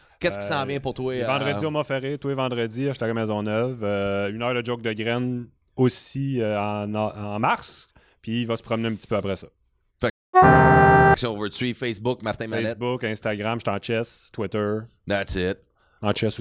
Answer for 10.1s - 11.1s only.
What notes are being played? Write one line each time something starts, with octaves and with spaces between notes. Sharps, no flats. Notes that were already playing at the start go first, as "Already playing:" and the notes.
F#4
E1 D2 C3 G4